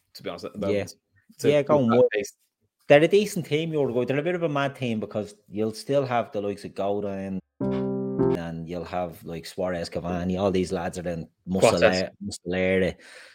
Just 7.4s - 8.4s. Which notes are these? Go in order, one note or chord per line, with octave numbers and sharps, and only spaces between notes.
C3 G3
C3 F3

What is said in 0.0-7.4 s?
to be honest. At the moment. Yeah, yeah, go on. They're a decent team, Uruguay. They're a bit of a mad team because you'll still have the likes of Godin